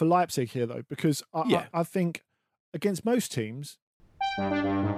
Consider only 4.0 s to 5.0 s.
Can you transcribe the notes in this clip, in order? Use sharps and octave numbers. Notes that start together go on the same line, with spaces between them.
G5
G2
D4
G2
G#2